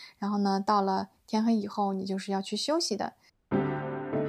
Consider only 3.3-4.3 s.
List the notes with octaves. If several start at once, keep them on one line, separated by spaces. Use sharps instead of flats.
D2 D3 G3 C4 G4
D3 A3 D#4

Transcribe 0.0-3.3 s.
然后呢，到了。天黑以后你就是要去休息的。